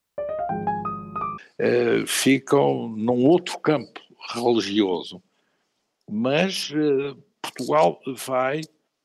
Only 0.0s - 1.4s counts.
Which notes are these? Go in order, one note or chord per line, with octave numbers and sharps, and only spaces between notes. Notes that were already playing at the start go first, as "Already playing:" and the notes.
D5
D#5
F5
G#1 G#2 F3 G#3 G5
G#5
D#6
D#6
D6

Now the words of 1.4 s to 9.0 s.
uh, ficam num outro campo religioso. Mas uh, Portugal vai